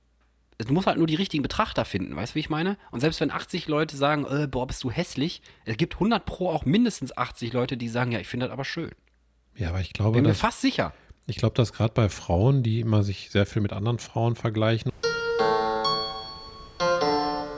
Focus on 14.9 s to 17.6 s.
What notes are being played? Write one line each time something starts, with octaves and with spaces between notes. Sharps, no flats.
A#4
A2
C#6
F3
D3